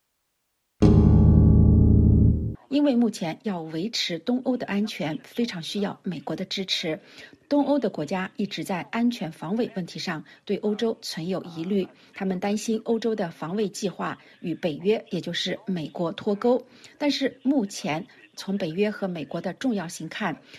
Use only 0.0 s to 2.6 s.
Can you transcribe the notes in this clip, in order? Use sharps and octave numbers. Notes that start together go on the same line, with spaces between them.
D#1 A1 D#2 G#2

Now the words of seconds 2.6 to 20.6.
因为目前要维持东欧的安全，非常需要美国的支持。东欧的国家一直在安全防卫问题上对欧洲存有疑虑，他们担心欧洲的防卫计划与北约，也就是美国脱钩。但是目前从北约和美国的重要性看，